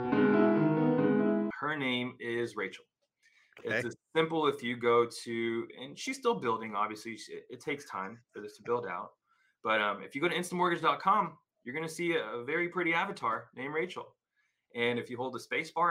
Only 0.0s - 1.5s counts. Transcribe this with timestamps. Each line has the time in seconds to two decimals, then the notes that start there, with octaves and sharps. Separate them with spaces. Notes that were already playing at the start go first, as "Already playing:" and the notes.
Already playing: B2
0.12 G#3
0.33 E4
0.55 D#3
0.77 B3
0.98 G#3
1.19 E4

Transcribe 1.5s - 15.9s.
her name is Rachel. Okay. It's as simple if you go to, and she's still building, obviously, it, takes time for this to build out. But um, if you go to instamortgage.com, you're going to see a, a, very pretty avatar named Rachel. And if you hold the space bar